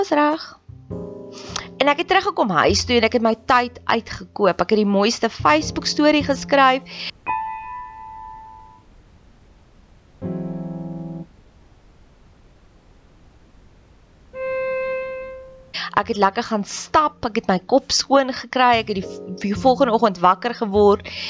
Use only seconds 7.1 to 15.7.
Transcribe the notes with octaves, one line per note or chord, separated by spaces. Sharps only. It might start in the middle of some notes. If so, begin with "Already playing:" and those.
A5 B5 D#7
E3 F#3 G#3 C4
C5